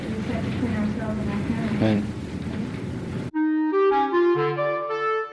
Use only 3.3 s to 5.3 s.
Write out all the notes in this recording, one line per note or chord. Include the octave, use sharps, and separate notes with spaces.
D#4
G4
C#4
F4
D3
D5
A4